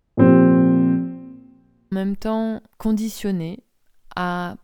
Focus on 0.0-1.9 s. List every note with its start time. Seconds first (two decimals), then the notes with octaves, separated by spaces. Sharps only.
0.17 A#2 F3 C4 G4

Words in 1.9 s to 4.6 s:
même temps conditionnée à